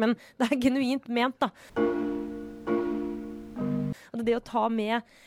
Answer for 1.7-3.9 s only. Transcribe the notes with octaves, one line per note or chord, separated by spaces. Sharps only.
A3 D4 F4 A#4
A3 D4 F4 A#4
D3 G3 B3